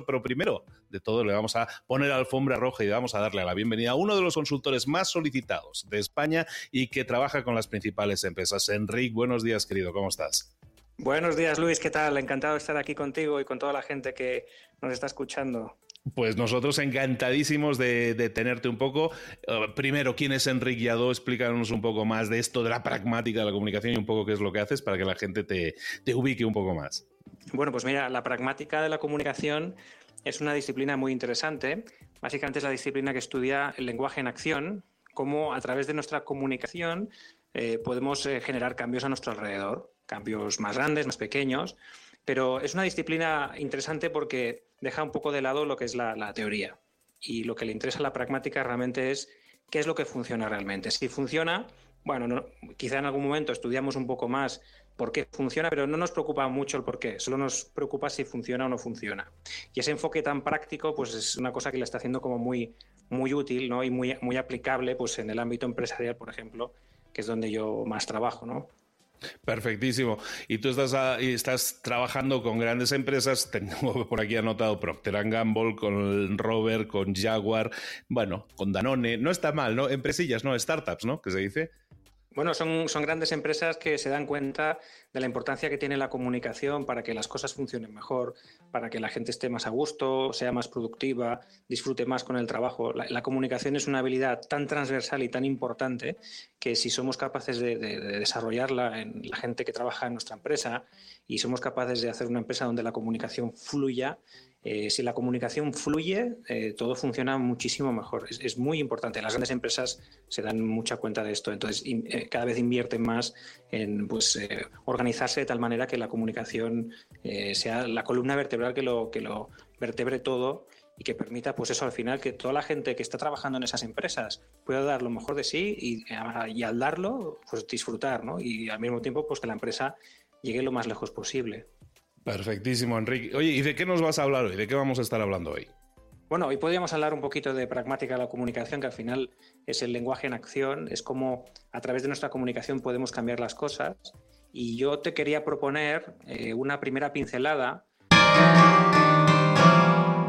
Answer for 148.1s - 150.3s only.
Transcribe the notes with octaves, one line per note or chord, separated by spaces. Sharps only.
G#4 A#4 C5 D5 D#5 G#5
E3 F#3 D#4
F3 A#3 F#4 G4
D#3 D4
G3 C5
E3 F3 G3 A#3 B3 C#4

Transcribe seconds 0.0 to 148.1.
Pero primero, de todo le vamos a poner alfombra roja y vamos a darle la bienvenida a uno de los consultores más solicitados de España y que trabaja con las principales empresas. Enrique, buenos días, querido, ¿cómo estás? Buenos días, Luis, ¿qué tal? Encantado de estar aquí contigo y con toda la gente que nos está escuchando. Pues nosotros encantadísimos de, tenerte un poco. Eh, primero, ¿quién es Enrique Yadó? Explícanos un poco más de esto de la pragmática de la comunicación y un poco qué es lo que haces para que la gente te, te ubique un poco más. Bueno, pues mira, la pragmática de la comunicación es una disciplina muy interesante. Básicamente es la disciplina que estudia el lenguaje en acción, cómo a través de nuestra comunicación eh, podemos eh, generar cambios a nuestro alrededor, cambios más grandes, más pequeños. Pero es una disciplina interesante porque deja un poco de lado lo que es la, teoría. Y lo que le interesa a la pragmática realmente es qué es lo que funciona realmente. Si funciona, bueno, quizá en algún momento estudiamos un poco más por qué funciona, pero no nos preocupa mucho el por qué, solo nos preocupa si funciona o no funciona. Y ese enfoque tan práctico, pues es una cosa que le está haciendo como muy, muy útil ¿no? y muy, muy aplicable pues, en el ámbito empresarial, por ejemplo, que es donde yo más trabajo. ¿no? Perfectísimo. Y tú estás, estás trabajando con grandes empresas, tengo por aquí anotado Procter Gamble, con Robert, con Jaguar, bueno, con Danone, no está mal, ¿no? Empresillas, ¿no? Startups, ¿no? Que se dice. Bueno, son, son grandes empresas que se dan cuenta de la importancia que tiene la comunicación para que las cosas funcionen mejor, para que la gente esté más a gusto, sea más productiva, disfrute más con el trabajo. La, comunicación es una habilidad tan transversal y tan importante que si somos capaces de, de desarrollarla en la gente que trabaja en nuestra empresa y somos capaces de hacer una empresa donde la comunicación fluya, eh, si la comunicación fluye, eh, todo funciona muchísimo mejor. Es, muy importante. Las grandes empresas se dan mucha cuenta de esto. Entonces, eh, cada vez invierten más en pues, organizarse de tal manera que la comunicación sea la columna vertebral que lo, que lo vertebre todo y que permita, pues eso, al final, que toda la gente que está trabajando en esas empresas pueda dar lo mejor de sí y, y al darlo, pues disfrutar, ¿no? Y al mismo tiempo, pues que la empresa llegue lo más lejos posible. Perfectísimo, Enrique. Oye, ¿y de qué nos vas a hablar hoy? ¿De qué vamos a estar hablando hoy? Bueno, hoy podríamos hablar un poquito de pragmática de la comunicación, que al final es el lenguaje en acción, es como a través de nuestra comunicación podemos cambiar las cosas y yo te quería proponer eh, una primera pincelada